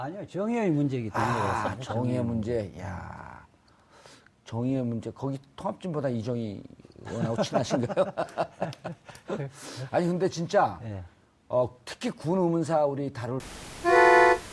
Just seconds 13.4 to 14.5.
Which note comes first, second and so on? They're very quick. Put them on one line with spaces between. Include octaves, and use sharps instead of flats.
F4 F#4 B4 A4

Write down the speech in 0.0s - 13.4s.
아니요, 정의의 문제이기 때문에. 아, 정의의 문제. 야 정의의 문제 거기 통합진보다 이정희 의원하고 친하신가요? 아니 근데 진짜 네. 어, 특히 군 의문사 우리 다룰